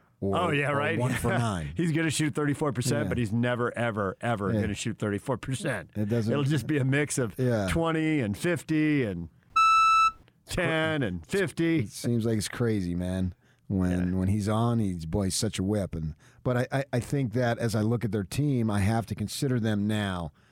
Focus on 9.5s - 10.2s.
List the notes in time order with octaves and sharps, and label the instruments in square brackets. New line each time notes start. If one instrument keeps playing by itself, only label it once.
[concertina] E6